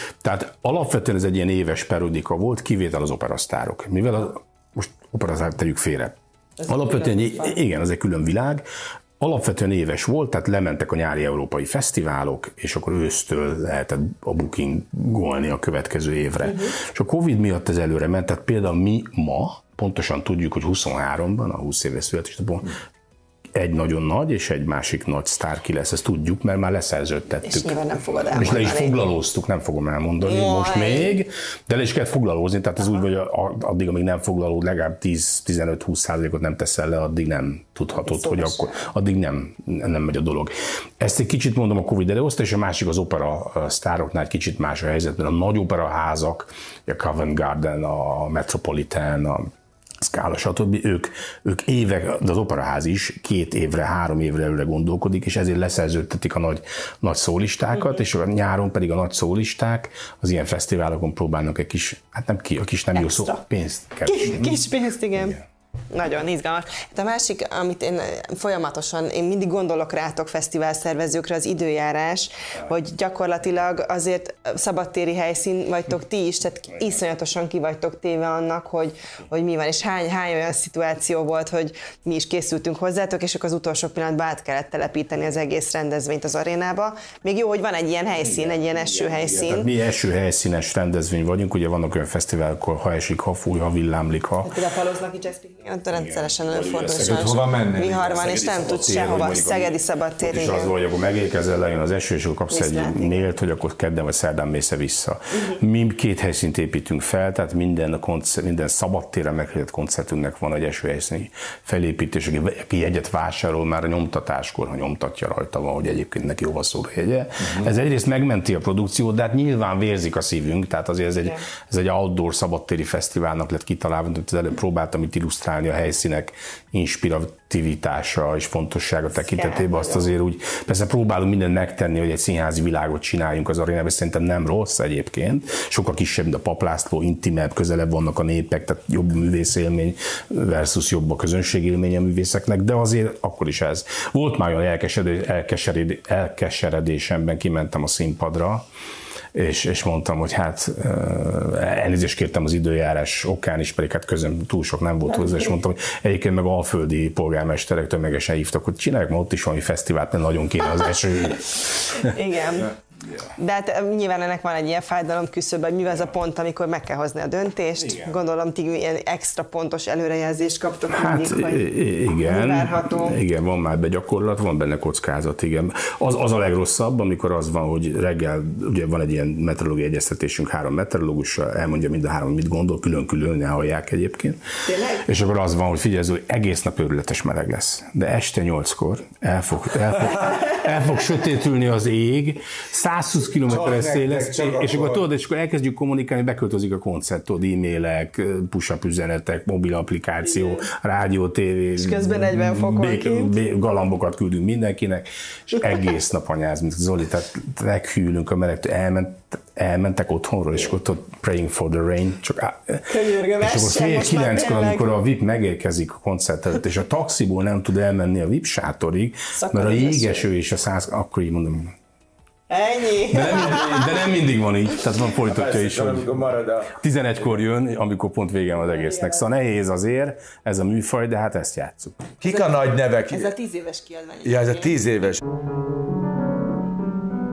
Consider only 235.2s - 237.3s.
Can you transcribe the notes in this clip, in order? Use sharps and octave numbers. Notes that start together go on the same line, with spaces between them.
C#3
D3
C#3
D3
F#3
D4
B3
C#4
A3
F#3
G3
B3